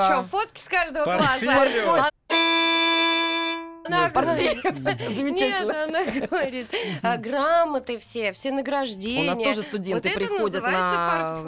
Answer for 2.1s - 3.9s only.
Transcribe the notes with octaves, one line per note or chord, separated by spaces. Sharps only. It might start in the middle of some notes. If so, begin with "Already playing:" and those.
E4 D6